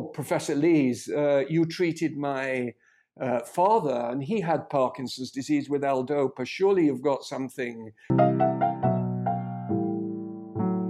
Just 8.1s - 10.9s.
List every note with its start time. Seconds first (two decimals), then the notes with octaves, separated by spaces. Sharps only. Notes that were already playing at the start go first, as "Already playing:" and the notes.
Already playing: C3 E3 G3
8.18 D#5 F5
8.40 E5 F#5
8.61 F5 G5
8.83 B2 F#3 E5 F#5
9.26 F5 G5
9.69 A2 E3 G3
10.55 A2 F#3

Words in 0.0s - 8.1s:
Professor Lees, uh, you treated my uh, father and he had Parkinson's disease with L-DOPA. Surely you've got something